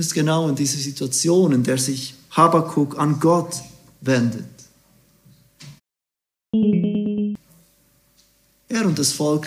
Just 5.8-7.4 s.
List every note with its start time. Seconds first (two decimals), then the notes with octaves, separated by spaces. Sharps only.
6.54 A3
6.63 G#3
6.73 F3
6.84 G#3
6.95 G#3
7.06 G#3
7.18 G#3